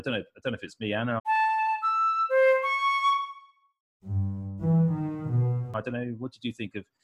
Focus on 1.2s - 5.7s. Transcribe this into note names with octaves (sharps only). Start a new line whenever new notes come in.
A5
E6
C5
C#6
G2
E3
D#3
B2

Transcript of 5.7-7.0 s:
I don't know. What did you think of?